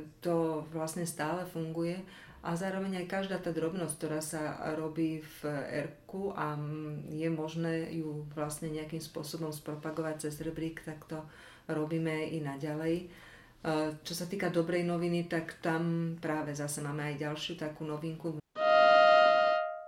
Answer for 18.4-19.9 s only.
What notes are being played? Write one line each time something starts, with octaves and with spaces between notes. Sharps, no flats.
D#5 F5